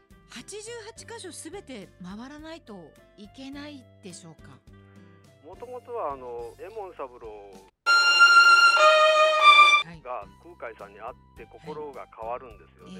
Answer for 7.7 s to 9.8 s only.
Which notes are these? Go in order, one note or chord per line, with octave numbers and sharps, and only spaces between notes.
F6
D#5
D6